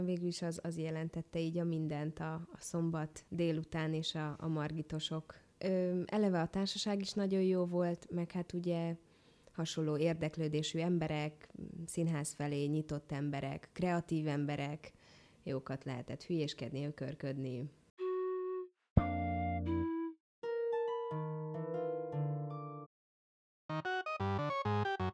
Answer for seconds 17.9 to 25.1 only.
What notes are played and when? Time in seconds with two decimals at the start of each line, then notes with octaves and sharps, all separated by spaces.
17.99 F#4
18.97 F2 A#3 D4 F5
19.66 E4
20.43 A#4
20.72 A5
20.87 B5
21.11 D#3
21.54 E3
21.74 F4
22.12 D3
22.50 D6
23.69 D#3
23.85 F#4
24.06 D#5
24.20 G2
24.39 D3
24.50 C#5
24.65 G#2
24.85 G4
25.00 F#2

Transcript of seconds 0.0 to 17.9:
Végül is az, az jelentette így a mindent a, a szombat délután és a, a margitosok. Ö, eleve a társaság is nagyon jó volt, meg hát ugye hasonló érdeklődésű emberek, színház felé nyitott emberek, kreatív emberek, jókat lehetett hülyéskedni, ökörködni.